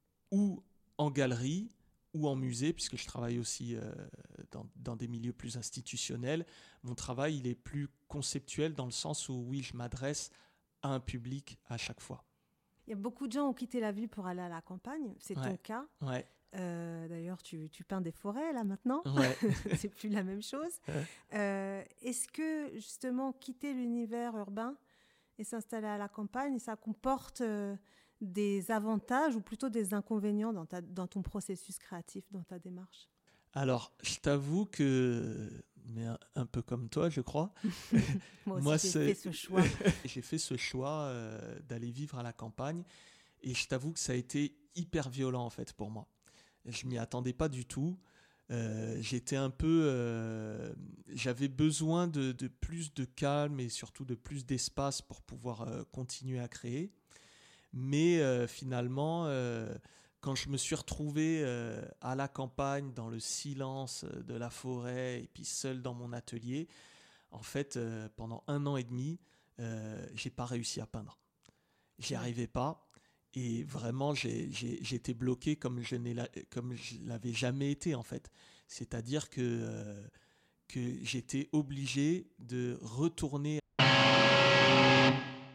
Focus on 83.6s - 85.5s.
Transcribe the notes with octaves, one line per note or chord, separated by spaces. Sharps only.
C3 C#4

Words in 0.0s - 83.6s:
ou en galerie ou en musée, puisque je travaille aussi euh, dans, des milieux plus institutionnels, mon travail il est plus conceptuel dans le sens où oui, je m'adresse à un public à chaque fois. Il y a beaucoup de gens ont quitté la ville pour aller à la campagne, c'est ton cas. Ouais. Euh, d'ailleurs, tu, peins des forêts là maintenant. Ouais. c'est plus la même chose. Euh, est-ce que justement quitter l'univers urbain et s'installer à la campagne, ça comporte des avantages ou plutôt des inconvénients dans, ta, dans ton processus créatif, dans ta démarche? Alors, je t'avoue que, mais un, peu comme toi, je crois. Moi, j'ai fait ce choix. j'ai fait ce choix d'aller vivre à la campagne, et je t'avoue que ça a été hyper violent en fait pour moi. Je m'y attendais pas du tout. Euh, j'étais un peu, euh, j'avais besoin de, plus de calme et surtout de plus d'espace pour pouvoir euh, continuer à créer. Mais finalement, quand je me suis retrouvé à la campagne, dans le silence de la forêt et puis seul dans mon atelier, en fait, pendant un an et demi, j'ai pas réussi à peindre. J'y arrivais pas. Et vraiment, j'étais bloqué comme je l'avais jamais été en fait. C'est-à-dire que euh, que j'étais obligé de retourner